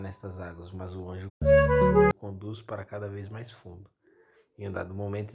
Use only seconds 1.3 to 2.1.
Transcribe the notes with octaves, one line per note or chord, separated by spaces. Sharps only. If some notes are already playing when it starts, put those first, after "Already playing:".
D2 C#5
B4
F#3
G#4